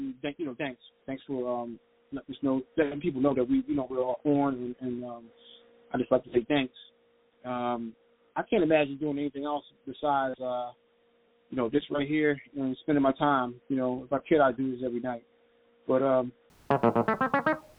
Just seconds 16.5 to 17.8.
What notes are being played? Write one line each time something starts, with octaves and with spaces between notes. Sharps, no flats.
C#3
A#2
A#2
A3
C4
C#4
D#4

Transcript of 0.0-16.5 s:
Thank you know thanks thanks for um letting us know letting people know that we you know we're all on and, and um I just like to say thanks. Um I can't imagine doing anything else besides uh you know, this right here and spending my time, you know, if I could I'd do this every night. But um